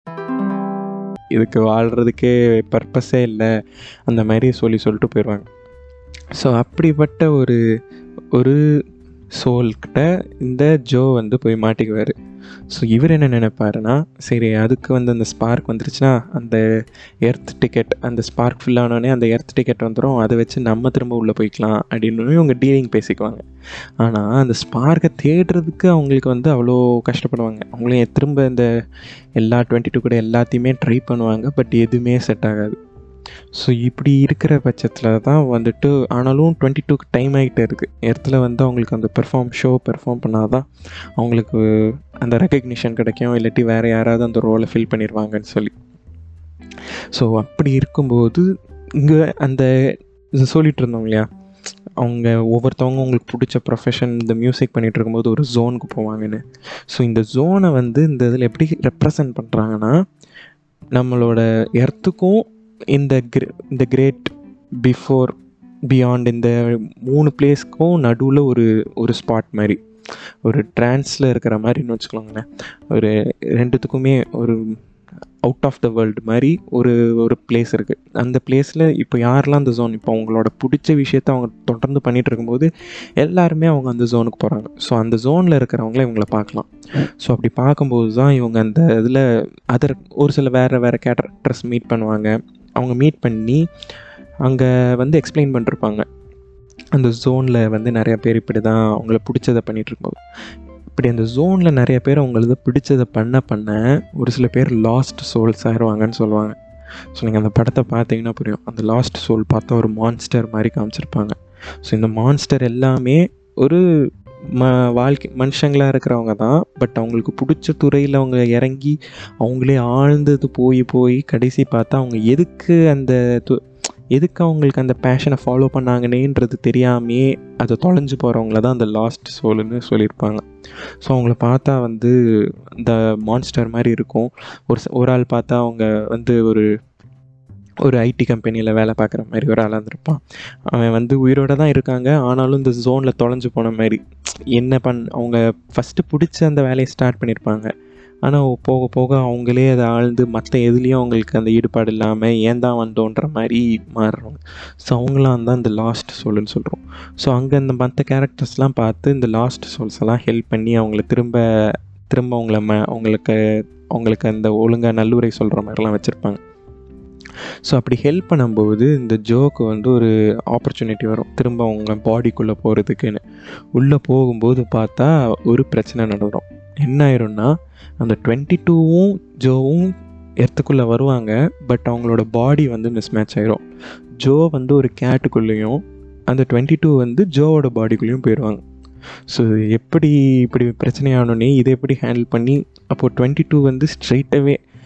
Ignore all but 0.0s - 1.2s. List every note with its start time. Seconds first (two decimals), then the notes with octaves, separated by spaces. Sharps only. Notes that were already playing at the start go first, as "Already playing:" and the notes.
0.06 E3
0.17 G4
0.28 C4
0.39 G3
0.50 E3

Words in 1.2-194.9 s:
இதுக்கு வாழ்கிறதுக்கே பர்பஸே இல்லை. அந்த மாதிரி சொல்லி சொல்லிட்டு போயிடுவாங்க. ஸோ அப்படிப்பட்ட ஒரு ஒரு சோல்கிட்ட இந்த ஜோ வந்து போய் மாட்டிக்குவார். ஸோ இவர் என்ன நினைப்பாருன்னா சரி அதுக்கு வந்து அந்த ஸ்பார்க் வந்துருச்சுன்னா அந்த எர்த் டிக்கெட் அந்த ஸ்பார்க் ஃபில் ஆனோடனே அந்த எர்த் டிக்கெட் வந்துடும் அதை வச்சு நம்ம திரும்ப உள்ளே போய்க்கலாம் அப்படின்னு இவங்க டீலிங் பேசிக்குவாங்க. ஆனால் அந்த ஸ்பார்க்கை தேடுறதுக்கு அவங்களுக்கு வந்து அவ்வளோ கஷ்டப்படுவாங்க. அவங்களையும் திரும்ப இந்த எல்லா டுவெண்ட்டி டூ கூட எல்லாத்தையுமே ட்ரை பண்ணுவாங்க பட் எதுவுமே செட் ஆகாது. ஸோ இப்படி இருக்கிற பட்சத்தில் தான் வந்துட்டு ஆனாலும் டுவெண்ட்டி டூக்கு டைம் ஆகிட்டே இருக்குது இடத்துல வந்து அவங்களுக்கு அந்த பெர்ஃபார்ம் ஷோ பெர்ஃபார்ம் பண்ணால் தான் அவங்களுக்கு அந்த ரெக்கக்னிஷன் கிடைக்கும். இல்லாட்டி வேறு யாராவது அந்த ரோலை ஃபில் பண்ணிடுவாங்கன்னு சொல்லி. ஸோ அப்படி இருக்கும்போது இங்கே அந்த இது சொல்லிட்டு இருந்தோம் இல்லையா? அவங்க ஒவ்வொருத்தவங்க அவங்களுக்கு பிடிச்ச ப்ரொஃபஷன் இந்த மியூசிக் பண்ணிகிட்டு இருக்கும்போது ஒரு ஜோனுக்கு போவாங்கன்னு. ஸோ இந்த ஜோனை வந்து இந்த இதில் எப்படி ரெப்ரசன்ட் பண்ணுறாங்கன்னா நம்மளோட எர்த்துக்கும் இந்த கிரே இந்த கிரேட் பிஃபோர் பியாண்ட் இந்த மூணு பிளேஸ்க்கும் நடுவில் ஒரு ஒரு ஸ்பாட் மாதிரி. ஒரு ட்ரான்ஸில் இருக்கிற மாதிரின்னு வச்சுக்கோங்களேன். ஒரு ரெண்டுத்துக்குமே ஒரு அவுட் ஆஃப் த வேர்ல்டு மாதிரி ஒரு ஒரு பிளேஸ் இருக்குது அந்த பிளேஸில் இப்போ யாரெல்லாம் அந்த ஜோன் இப்போ அவங்களோட பிடிச்ச விஷயத்த அவங்க தொடர்ந்து பண்ணிகிட்டு இருக்கும்போது எல்லாருமே அவங்க அந்த ஜோனுக்கு போகிறாங்க ஸோ அந்த ஜோனில் இருக்கிறவங்கள இவங்களை பார்க்கலாம். ஸோ அப்படி பார்க்கும்போது தான் இவங்க அந்த இதில் அதர் ஒரு சில வேறு வேறு கேரக்டர்ஸ் மீட் பண்ணுவாங்க. அவங்க மீட் பண்ணி அங்கே வந்து எக்ஸ்பிளைன் பண்ணிருப்பாங்க. அந்த ஜோனில் வந்து நிறைய பேர் இப்படி தான் அவங்கள பிடிச்சதை பண்ணிகிட்டு இருக்கும்போது. இப்படி அந்த ஜோனில் நிறைய பேர் அவங்களது பிடிச்சதை பண்ண பண்ண ஒரு சில பேர் லாஸ்ட் சோல்ஸ் ஆயிடுவாங்கன்னு சொல்லுவாங்க. ஸோ நீங்கள் அந்த படத்தை பார்த்தீங்கன்னா புரியும். அந்த லாஸ்ட் சோல் பார்த்தா ஒரு மான்ஸ்டர் மாதிரி காமிச்சிருப்பாங்க. ஸோ இந்த மான்ஸ்டர் எல்லாமே ஒரு ம வாழ்க்கை மனுஷங்களாக இருக்கிறவங்க தான் பட் அவங்களுக்கு பிடிச்ச துறையில் அவங்க இறங்கி அவங்களே ஆழ்ந்தது போய் போய் கடைசி பார்த்தா அவங்க எதுக்கு அந்த து எதுக்கு அவங்களுக்கு அந்த பேஷனை ஃபாலோ பண்ணாங்கன்னேன்றது தெரியாமே அதை தொலைஞ்சு போகிறவங்கள தான் அந்த லாஸ்ட் சோலுன்னு சொல்லியிருப்பாங்க. ஸோ அவங்கள பார்த்தா வந்து இந்த மான்ஸ்டர் மாதிரி இருக்கும். ஒரு ஒரு ஆள் பார்த்தா அவங்க வந்து ஒரு ஒரு ஐடி கம்பெனியில் வேலை பார்க்குற மாதிரி ஒரு ஆளாக இருந்திருப்பான். அவன் வந்து உயிரோடு தான் இருக்காங்க. ஆனாலும் இந்த ஜோனில் தொலைஞ்சு போன மாதிரி. என்ன பண் அவங்க ஃபஸ்ட்டு பிடிச்ச அந்த வேலையை ஸ்டார்ட் பண்ணியிருப்பாங்க ஆனால் போக போக அவங்களே அதை ஆழ்ந்து மற்ற எதுலேயும் அவங்களுக்கு அந்த ஈடுபாடு இல்லாமல் ஏன் தான் வந்தோன்ற மாதிரி மாறுறவங்க ஸோ அவங்களாம் தான் இந்த லாஸ்ட் சோல்னு சொல்கிறோம் ஸோ அங்கே இந்த மற்ற கேரக்டர்ஸ்லாம் பார்த்து இந்த லாஸ்ட் சோல்ஸ் எல்லாம் ஹெல்ப் பண்ணி அவங்கள திரும்ப திரும்ப அவங்கள ம அவங்களுக்கு அவங்களுக்கு அந்த ஒழுங்காக நல்லுரை சொல்கிற மாதிரிலாம் வச்சுருப்பாங்க. ஸோ அப்படி ஹெல்ப் பண்ணும்போது இந்த ஜோக்கு வந்து ஒரு ஆப்பர்ச்சுனிட்டி வரும். திரும்ப அவங்க பாடிக்குள்ளே போகிறதுக்குன்னு உள்ளே போகும்போது பார்த்தா ஒரு பிரச்சனை நடக்கும் என்ன ஆயிரும்னா அந்த டுவெண்ட்டி டூவும் ஜோவும் எர்த்துக்குள்ளே வருவாங்க பட் அவங்களோட பாடி வந்து மிஸ் மேட்ச் ஆயிரும். ஜோ வந்து ஒரு கேட்டுக்குள்ளேயும் அந்த டுவெண்ட்டி டூ வந்து ஜோவோட பாடிக்குள்ளேயும் போயிடுவாங்க ஸோ எப்படி இப்படி பிரச்சனையானோடனே இதை எப்படி ஹேண்டில் பண்ணி அப்போது டுவெண்ட்டி டூ வந்து ஸ்ட்ரைட்டாகவே